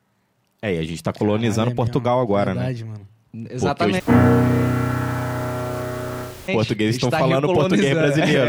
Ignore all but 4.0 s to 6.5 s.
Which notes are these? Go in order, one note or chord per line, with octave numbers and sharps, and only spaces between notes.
B1 F#2 B2 D#3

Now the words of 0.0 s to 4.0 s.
É, e a gente tá colonizando Caralho, é Portugal mesmo. agora, né? Verdade, mano. Exatamente.